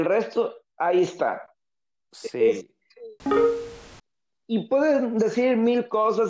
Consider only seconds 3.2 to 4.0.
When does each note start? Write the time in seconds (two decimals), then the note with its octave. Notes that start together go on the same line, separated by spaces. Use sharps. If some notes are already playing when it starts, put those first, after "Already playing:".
3.26 C#4
3.31 G#4
3.37 A#4